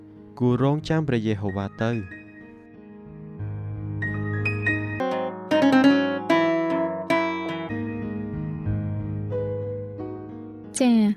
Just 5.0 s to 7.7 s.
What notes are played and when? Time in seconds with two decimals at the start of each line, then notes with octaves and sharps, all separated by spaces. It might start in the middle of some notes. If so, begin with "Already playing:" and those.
Already playing: F#3 C4
5.11 G#2
5.51 G#2 D#4
5.62 C#4
5.72 C4
5.84 C#4
5.90 F#3
6.29 E3 E4
6.70 F#2
7.10 F#2 E4
7.49 E3